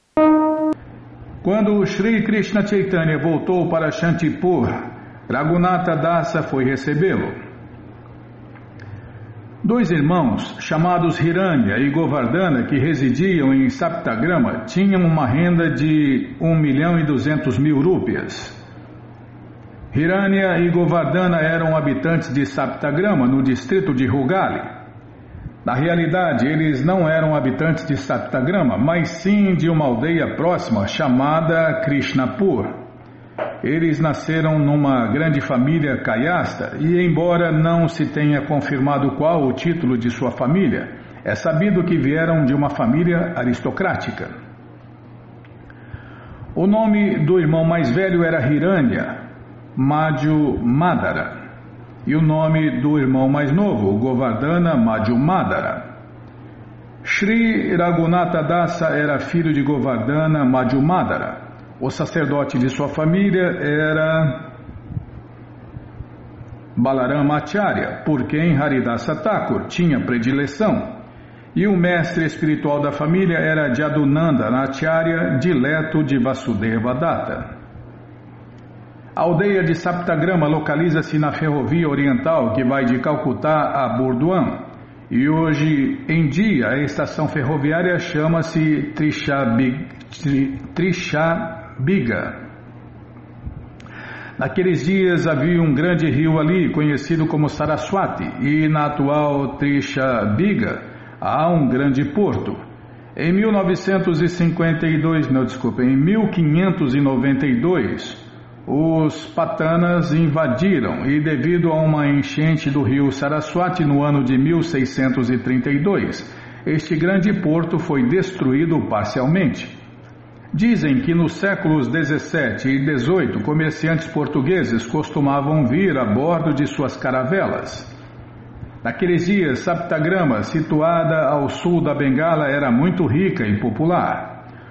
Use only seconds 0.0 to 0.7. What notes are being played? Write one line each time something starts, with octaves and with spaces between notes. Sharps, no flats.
D#4